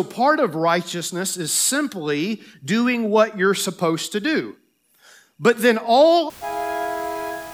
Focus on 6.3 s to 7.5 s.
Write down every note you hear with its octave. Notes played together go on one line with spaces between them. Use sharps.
E4 G#4 F5 G#5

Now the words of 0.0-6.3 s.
part of righteousness is simply doing what you're supposed to do. But then all